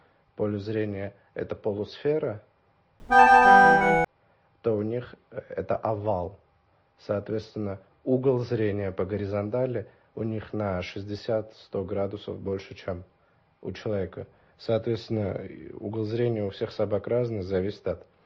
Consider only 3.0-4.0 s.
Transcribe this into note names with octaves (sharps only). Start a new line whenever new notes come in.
B3 G5
A5
B3 G5
A5
G3 G5
E3
E3 F#5